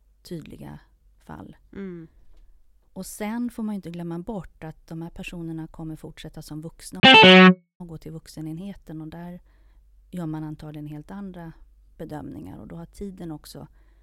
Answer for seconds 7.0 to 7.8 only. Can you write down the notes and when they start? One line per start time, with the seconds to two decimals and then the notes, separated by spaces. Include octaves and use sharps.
7.05 C4
7.14 A4
7.23 F#3